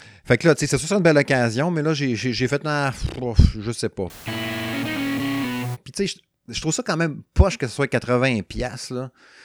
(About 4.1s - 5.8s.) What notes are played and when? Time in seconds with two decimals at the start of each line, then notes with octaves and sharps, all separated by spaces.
4.28 A#2 E4
4.73 C#4
4.85 D#4
4.96 C#4
5.19 B2 C#4
5.43 B3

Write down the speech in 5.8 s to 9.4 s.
Puis tu sais, je, trouve ça quand même poche que ce soit 80$, là.